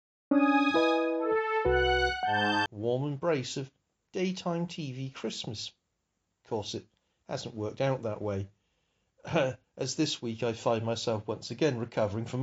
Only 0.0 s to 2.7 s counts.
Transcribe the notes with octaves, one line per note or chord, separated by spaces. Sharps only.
C#4 D4 G#5 D#6
E4 B4 D#5
A4
C2 F#4 B4 F#5 F#6
G#2 F#5 A5 G6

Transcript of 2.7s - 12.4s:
warm embrace of daytime TV Christmas. Of course, it hasn't worked out that way, as this week I find myself once again recovering from